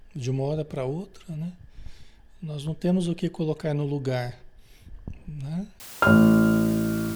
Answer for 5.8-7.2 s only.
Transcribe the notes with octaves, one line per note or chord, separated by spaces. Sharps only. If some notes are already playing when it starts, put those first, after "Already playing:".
A1 F6